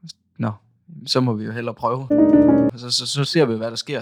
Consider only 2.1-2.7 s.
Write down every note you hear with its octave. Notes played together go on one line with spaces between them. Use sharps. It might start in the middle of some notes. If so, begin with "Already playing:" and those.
Already playing: D4
D#4
D4
C#4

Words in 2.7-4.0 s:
Altså, så, så ser vi, hvad der sker.